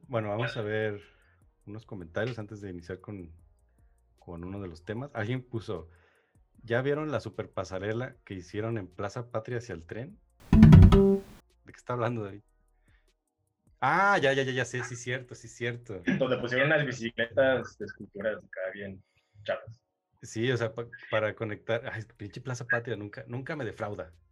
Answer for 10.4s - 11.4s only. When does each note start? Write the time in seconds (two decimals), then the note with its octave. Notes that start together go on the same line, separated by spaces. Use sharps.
10.53 A3
10.62 D#3
10.72 F#2
10.82 F#3
10.92 G3